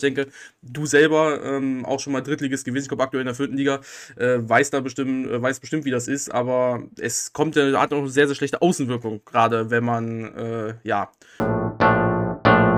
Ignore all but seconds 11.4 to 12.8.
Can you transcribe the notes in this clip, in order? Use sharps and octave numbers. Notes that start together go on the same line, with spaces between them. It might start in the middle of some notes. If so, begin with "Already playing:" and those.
Already playing: A#1 A2 F3 A3 D4
A#1 A2 F3 A3 D4
A#1 A2 F3 A3 D4